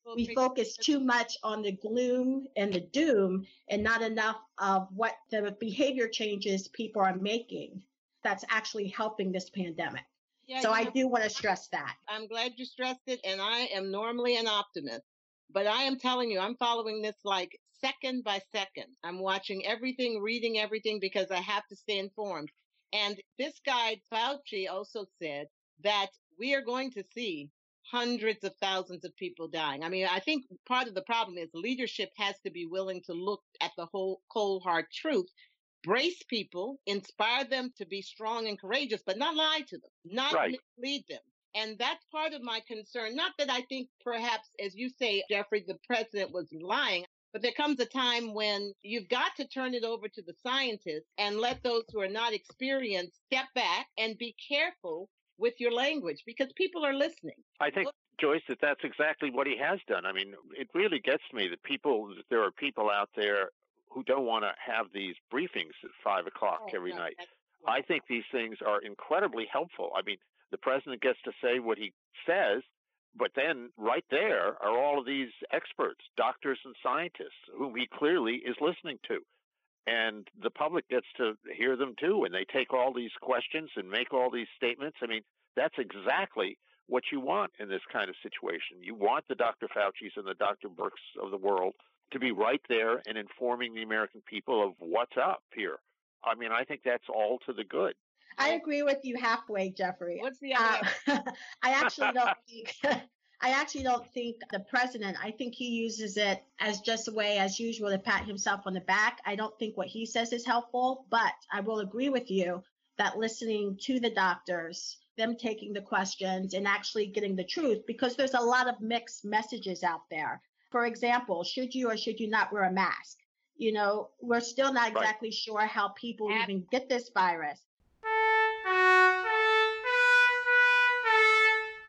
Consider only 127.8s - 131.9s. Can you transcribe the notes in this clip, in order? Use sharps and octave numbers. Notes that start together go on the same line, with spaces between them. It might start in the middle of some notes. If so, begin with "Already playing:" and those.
A4
F#4
A4
B4
B4
A4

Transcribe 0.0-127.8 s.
we focus too much on the gloom and the doom and not enough of what the behavior changes people are making that's actually helping this pandemic. Yeah, so I know, do want to stress that. I'm glad you stressed it. And I am normally an optimist, but I am telling you, I'm following this like second by second. I'm watching everything, reading everything because I have to stay informed. And this guy, Fauci, also said that we are going to see hundreds of thousands of people dying. I mean, I think part of the problem is leadership has to be willing to look at the whole cold hard truth, brace people, inspire them to be strong and courageous, but not lie to them, not right. mislead them. And that's part of my concern. Not that I think perhaps, as you say, Jeffrey, the president was lying. But there comes a time when you've got to turn it over to the scientists and let those who are not experienced step back and be careful with your language because people are listening. I think Joyce, that that's exactly what he has done. I mean, it really gets me that people, that there are people out there who don't want to have these briefings at five o'clock oh, every no, night. I think these things are incredibly helpful. I mean, the president gets to say what he says, but then right there are all of these experts, doctors and scientists, whom he clearly is listening to. And the public gets to hear them too. And they take all these questions and make all these statements. I mean, that's exactly what you want in this kind of situation. You want the Dr. Fauci's and the Dr. Birx of the world to be right there and informing the American people of what's up here. I mean, I think that's all to the good. I agree with you halfway, Jeffrey. What's the other? Uh, I actually don't think. I actually don't think the president, I think he uses it as just a way, as usual, to pat himself on the back. I don't think what he says is helpful, but I will agree with you that listening to the doctors, them taking the questions and actually getting the truth, because there's a lot of mixed messages out there. For example, should you or should you not wear a mask? You know, we're still not exactly right. sure how people even get this virus